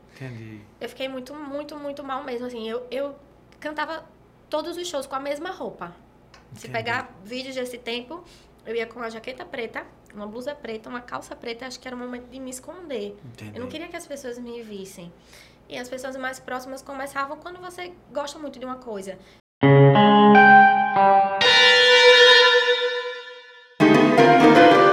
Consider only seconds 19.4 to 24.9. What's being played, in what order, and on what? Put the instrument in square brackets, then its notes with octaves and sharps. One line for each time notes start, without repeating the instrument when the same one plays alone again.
[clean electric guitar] C#3
G#3
G5
G3
[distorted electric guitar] A#4 [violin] B4 A6
[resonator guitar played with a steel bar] G#3 A3 D#4 G4
A3 B3
C4 F4 A#4 F5
A#3 B3 D#4 A#4
D4 F4 B4 C5
G4 D5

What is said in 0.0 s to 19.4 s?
Entendi. Eu fiquei muito, muito, muito mal mesmo, assim. Eu, eu cantava todos os shows com a mesma roupa. Se Entendi. pegar vídeos desse tempo, eu ia com uma jaqueta preta, uma blusa preta, uma calça preta. Acho que era o momento de me esconder. Entendi. Eu não queria que as pessoas me vissem. E as pessoas mais próximas começavam quando você gosta muito de uma coisa